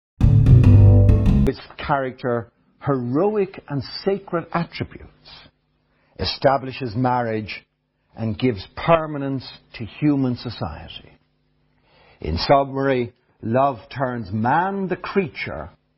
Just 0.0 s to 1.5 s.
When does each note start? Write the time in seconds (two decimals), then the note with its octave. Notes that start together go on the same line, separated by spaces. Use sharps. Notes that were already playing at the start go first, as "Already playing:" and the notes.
0.21 A2 D3
0.46 B1 F#2
0.64 G1
1.09 A3
1.26 C#2 G#3